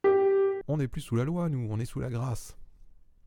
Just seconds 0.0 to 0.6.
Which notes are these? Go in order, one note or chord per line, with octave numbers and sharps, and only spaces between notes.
G4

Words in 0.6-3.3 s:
on n'est plus sous la loi, nous, on est sous la grâce.